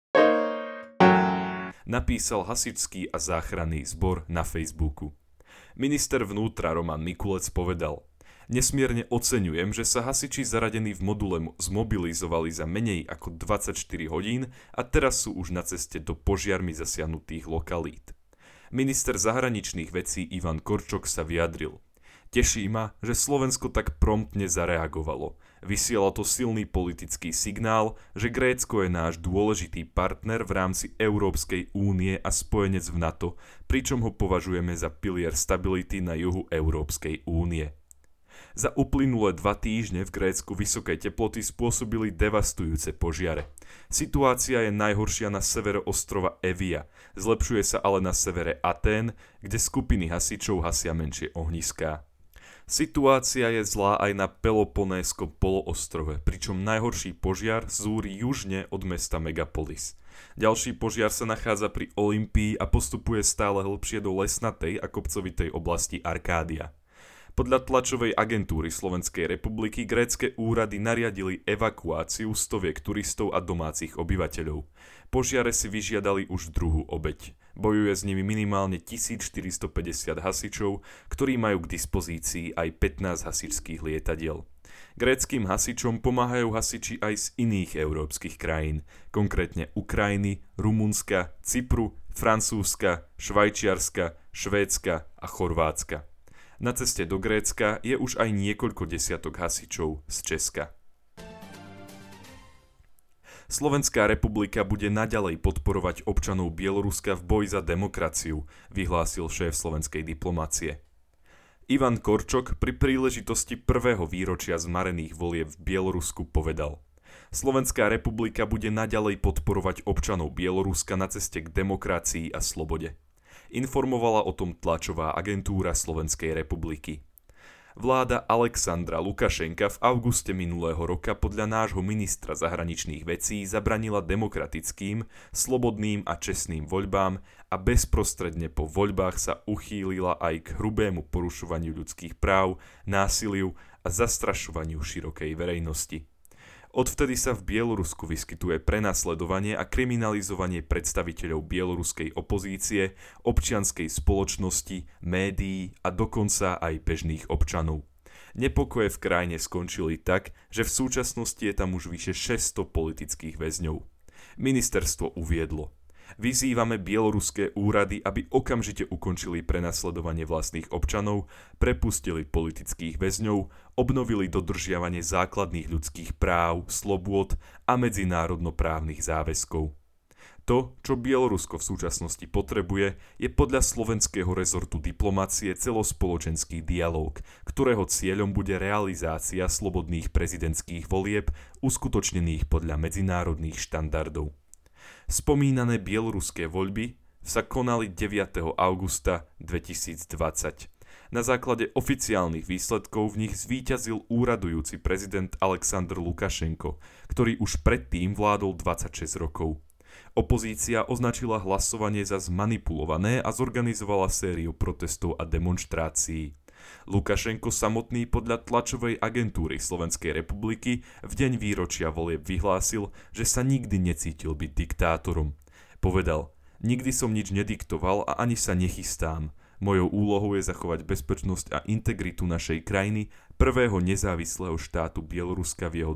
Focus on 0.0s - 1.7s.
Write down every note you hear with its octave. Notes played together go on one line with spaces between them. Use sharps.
A#3 D#4 C5 C#5
A1 F#2 F#3 F#4 G5